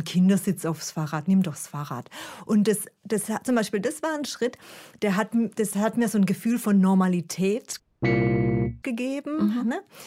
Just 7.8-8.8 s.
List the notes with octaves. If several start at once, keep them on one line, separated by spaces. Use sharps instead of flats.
C2 A#2 A#3 B6 C#7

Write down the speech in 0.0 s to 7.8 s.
Kindersitz aufs Fahrrad, nimm doch das Fahrrad. Und das, das hat, zum Beispiel, das war ein Schritt, der hat, das hat mir so ein Gefühl von Normalität